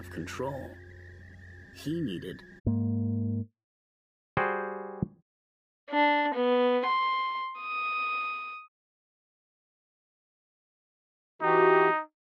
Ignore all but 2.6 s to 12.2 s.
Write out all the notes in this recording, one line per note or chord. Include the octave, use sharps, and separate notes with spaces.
G#2 A#3
G3 F#4 G#4 C5 G5
D4
B3
C6
D#6
E3 D#4 F#4 G4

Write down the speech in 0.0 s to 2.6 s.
of control. He needed